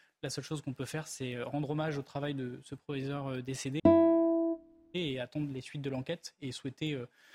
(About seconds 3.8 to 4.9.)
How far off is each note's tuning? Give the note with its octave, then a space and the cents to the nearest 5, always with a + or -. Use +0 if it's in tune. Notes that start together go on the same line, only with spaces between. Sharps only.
E4 +10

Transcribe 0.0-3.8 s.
la seule chose qu'on peut faire, c'est rendre hommage au travail de ce proviseur décédé